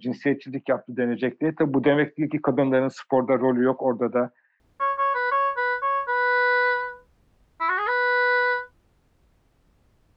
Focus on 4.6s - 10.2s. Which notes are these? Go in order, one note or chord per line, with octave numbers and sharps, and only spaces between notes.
C#5
C#5
B4
C#5
B4
C#5
B4
E4
F#4
G#4
B4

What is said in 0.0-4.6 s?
Cinsiyetçilik yaptı denecek diye. Tabii bu demek değil ki kadınların sporda rolü yok orada da